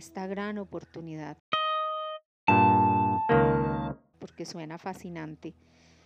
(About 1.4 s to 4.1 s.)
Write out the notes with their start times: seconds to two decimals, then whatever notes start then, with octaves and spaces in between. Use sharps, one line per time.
1.53 D#5
2.48 G2 A#2 A5
3.29 C#2 D#3 A#3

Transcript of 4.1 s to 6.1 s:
porque suena fascinante,